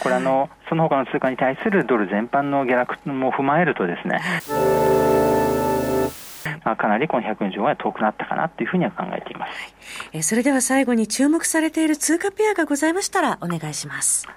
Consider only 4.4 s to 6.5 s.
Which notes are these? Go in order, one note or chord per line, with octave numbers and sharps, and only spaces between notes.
D#2 C3 D4 A4 A5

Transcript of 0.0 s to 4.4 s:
これあの、その他の通貨に対するドル全般の下落も踏まえるとですね、